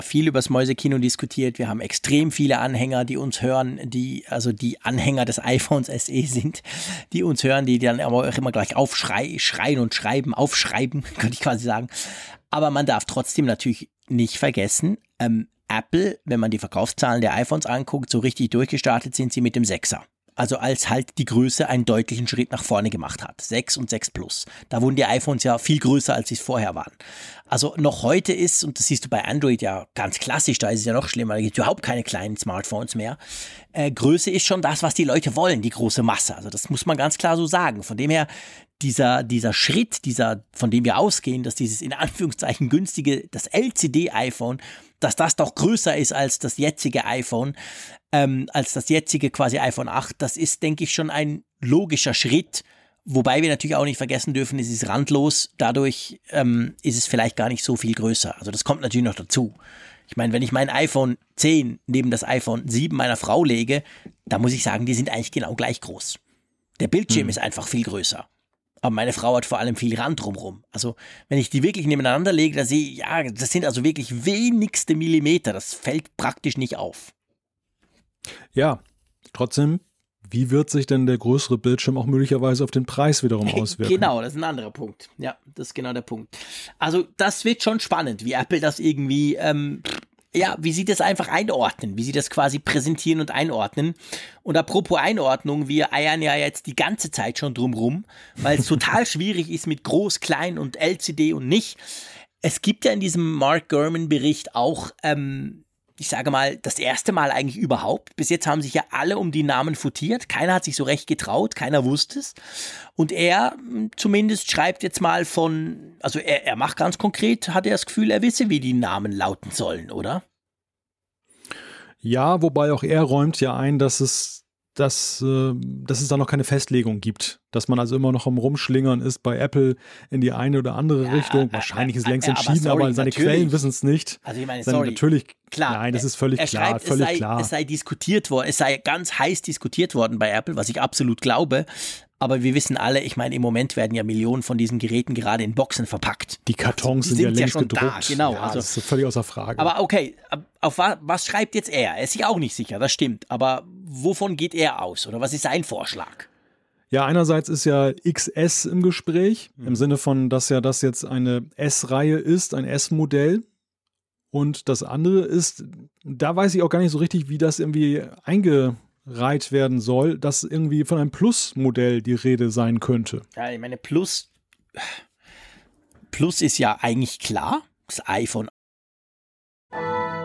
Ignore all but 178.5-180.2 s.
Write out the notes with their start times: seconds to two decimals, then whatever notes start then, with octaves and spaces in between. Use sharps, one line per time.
179.73 E3 B4 E5 A5